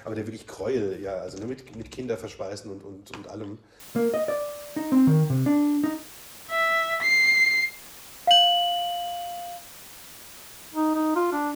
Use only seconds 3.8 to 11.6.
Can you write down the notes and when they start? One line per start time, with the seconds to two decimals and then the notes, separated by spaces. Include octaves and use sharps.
3.96 A#3
4.14 D#5
4.28 D5
4.76 D#4
4.92 C4
5.07 D#3
5.30 C3
5.46 D4
5.84 D#4
6.50 E5
7.02 C7
8.27 F5 F#7
10.74 D#4
10.95 D#4
11.16 F4
11.33 D4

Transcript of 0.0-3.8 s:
aber der wirklich Gräuel, ja, also nur mit, mit Kinder verspeisen und, und, und allem